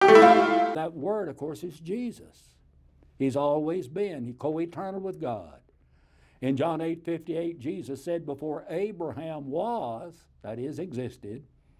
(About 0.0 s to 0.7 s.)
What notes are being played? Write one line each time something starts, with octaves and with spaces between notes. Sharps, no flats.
G4
A3
E4
F4